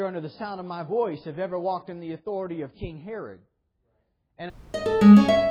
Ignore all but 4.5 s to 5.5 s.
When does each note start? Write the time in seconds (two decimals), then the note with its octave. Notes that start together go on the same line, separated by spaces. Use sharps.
4.74 D#5
4.86 A4
5.01 G#3
5.16 C#4
5.28 E5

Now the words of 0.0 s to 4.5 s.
under the sound of my voice have ever walked in the authority of King Herod, and